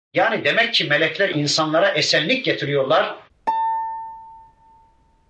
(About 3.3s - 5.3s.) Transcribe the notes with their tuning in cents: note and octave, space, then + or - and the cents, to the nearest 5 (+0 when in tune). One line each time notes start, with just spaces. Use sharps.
A5 +35